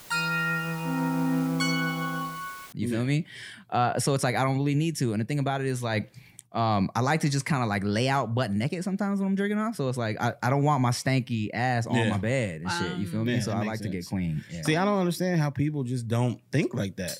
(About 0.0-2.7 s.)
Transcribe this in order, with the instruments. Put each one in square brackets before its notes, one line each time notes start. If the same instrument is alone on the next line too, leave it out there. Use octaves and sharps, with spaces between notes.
[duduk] E3 [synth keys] A#5 F6 D#7
[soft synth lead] C4
[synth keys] C#6 F#6